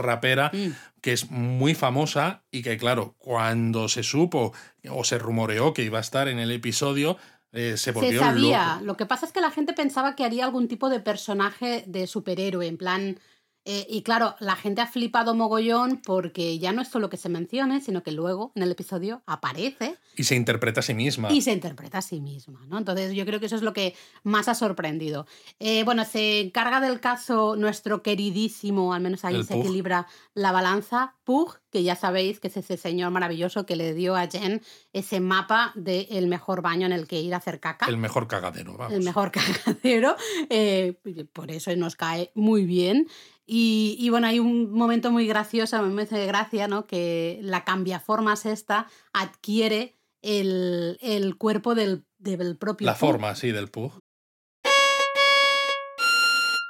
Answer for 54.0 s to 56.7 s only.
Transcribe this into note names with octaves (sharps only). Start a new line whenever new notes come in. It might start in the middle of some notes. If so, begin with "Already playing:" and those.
C#5
C#5
F6